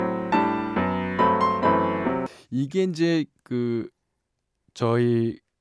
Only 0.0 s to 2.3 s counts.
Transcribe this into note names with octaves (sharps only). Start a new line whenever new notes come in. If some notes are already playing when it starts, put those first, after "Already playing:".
Already playing: A2 F#3 C4
A2 G3 D4 A5
F#2 F#3 B3
G2 F#3 A3 C4 B5
C6
F#2 E3 A3 C4 B5
C3 F#3